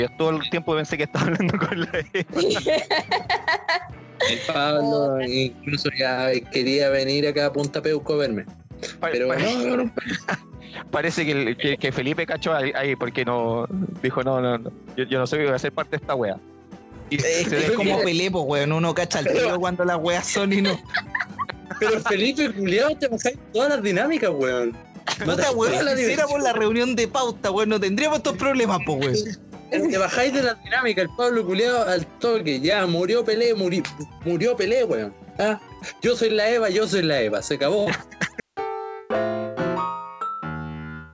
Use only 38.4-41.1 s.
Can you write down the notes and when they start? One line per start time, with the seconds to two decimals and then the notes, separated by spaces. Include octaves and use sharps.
38.57 G4 A4
39.10 A2 F4 G#4 C5 E5
39.57 B2 F3 E4
39.76 A#5 C#6 D#6
40.21 E6
40.43 D#2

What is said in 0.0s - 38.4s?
Yo todo el tiempo pensé que estaba hablando con la. El Pablo incluso ya quería venir acá a Punta Peuco a verme. Pa- Pero pa- no, no, Parece que, que, que Felipe cachó ahí, ahí porque no dijo no, no, no. Yo, yo no soy voy a ser parte de esta wea. Y Es, se es ve como Pelepo, weón. Uno cacha el tiro cuando las weas son y no. Pero Felipe, culiado, te bajáis todas las dinámicas, weón. Puta, weón, hiciéramos la reunión de pauta, weón, no tendríamos estos problemas, po, weón. Te bajáis de la dinámica, el Pablo culiado al toque, ya murió Pelé, murió, murió Pelé, weón. Ah, Yo soy la Eva, yo soy la Eva, se acabó.